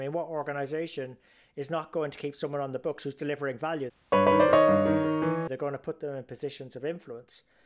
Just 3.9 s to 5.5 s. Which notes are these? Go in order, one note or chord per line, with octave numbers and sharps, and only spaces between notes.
G2 B4 C#5
D#3 B4 C#5
C5 D5
D#3 C#5 D#5
G2
D#3
D#3
E3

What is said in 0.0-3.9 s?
I mean, what organization is not going to keep someone on the books who's delivering value?